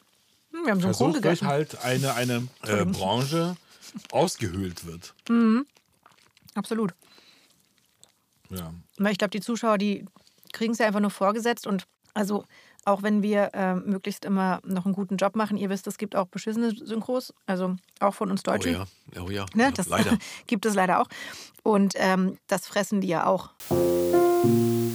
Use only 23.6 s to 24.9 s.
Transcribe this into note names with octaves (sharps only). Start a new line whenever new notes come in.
F2
F4
A#2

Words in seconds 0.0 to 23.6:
Hm, Wir haben versucht wird, halt eine, eine äh, Branche ausgehöhlt wird. Absolut. Ja. Weil ich glaube, die Zuschauer, die kriegen es ja einfach nur vorgesetzt und also auch wenn wir äh, möglichst immer noch einen guten Job machen, ihr wisst, es gibt auch beschissene Synchros, also auch von uns Oh Deutschen. ja, oh ja, Ne, ja das leider. gibt es leider auch. Und ähm, das fressen die ja auch.